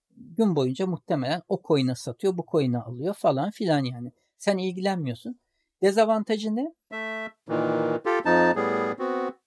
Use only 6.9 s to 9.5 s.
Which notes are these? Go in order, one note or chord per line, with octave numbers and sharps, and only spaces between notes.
A3 E5
A#2 D#3 E3
F4 G4 A4
F2 F3 D#4 A5
A2 G3 B3 G#4
B3 C4 F#4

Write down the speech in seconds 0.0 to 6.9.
gün boyunca muhtemelen o coin'i satıyor, bu coin'i alıyor falan filan yani. Sen ilgilenmiyorsun. Dezavantajı ne?